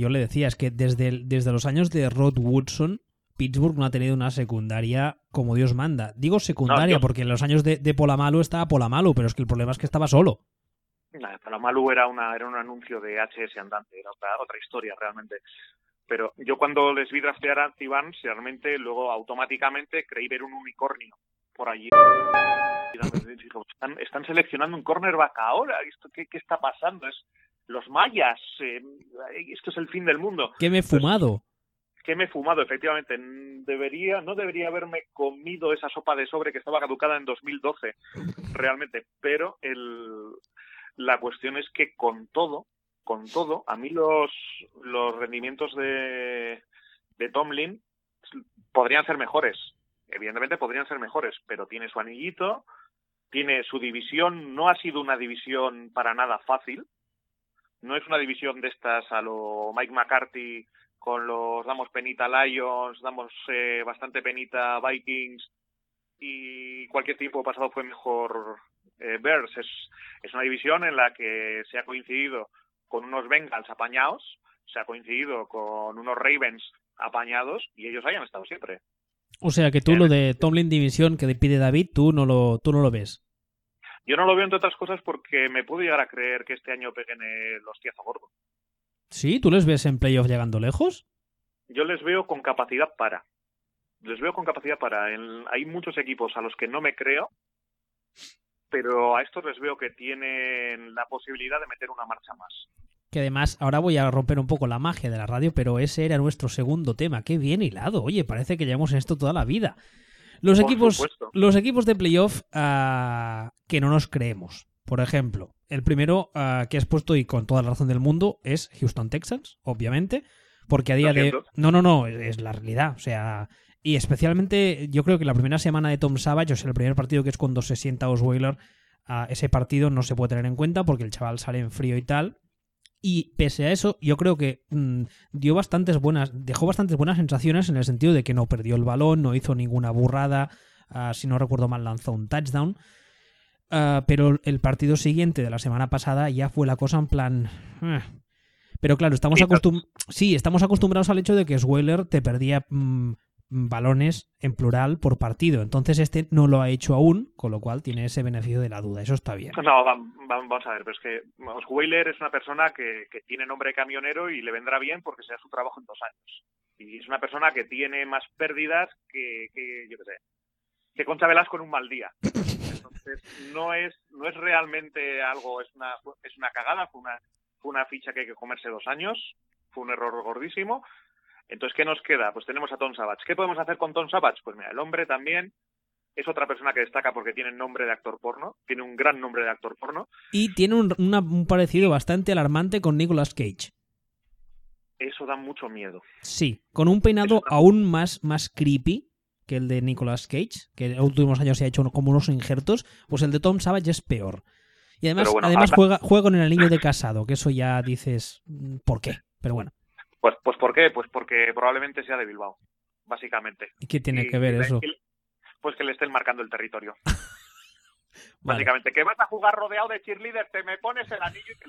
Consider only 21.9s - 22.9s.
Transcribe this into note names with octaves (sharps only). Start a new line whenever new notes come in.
D5
G#5